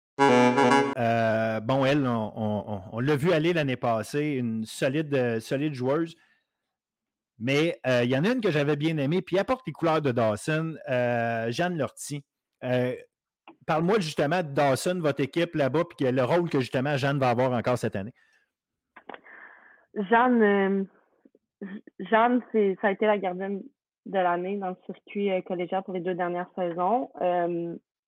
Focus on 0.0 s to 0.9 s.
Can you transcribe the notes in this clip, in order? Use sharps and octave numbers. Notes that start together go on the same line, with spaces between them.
C#3
B2
C#3
B2
C#3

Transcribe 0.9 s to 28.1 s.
Euh, bon, elle, on, l'a vu aller l'année passée, une solide, euh, solide joueuse. Mais il y en a une que j'avais bien aimée, puis apporte les couleurs de Dawson, Jeanne Lortie. Parle-moi justement de Dawson, votre équipe là-bas, puis le rôle que justement Jeanne va avoir encore cette année. Jeanne, euh, Jeanne, ça a été la gardienne de l'année dans le circuit euh, collégial pour les deux dernières saisons. Euh,